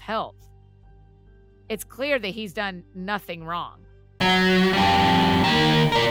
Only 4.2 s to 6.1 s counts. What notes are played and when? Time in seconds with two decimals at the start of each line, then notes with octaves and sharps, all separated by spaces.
4.21 F#3
4.73 F2 G3
5.44 D#3 A#3
5.92 A#4 D5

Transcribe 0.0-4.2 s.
health. It's clear that he's done nothing wrong,